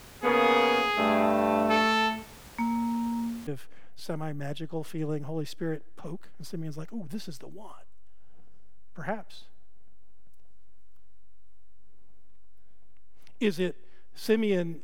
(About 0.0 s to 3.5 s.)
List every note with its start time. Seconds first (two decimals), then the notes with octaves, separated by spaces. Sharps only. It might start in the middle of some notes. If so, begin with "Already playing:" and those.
0.24 C#3 A#3 B3 G#4
0.97 G2 A3
1.70 A4
2.58 A#3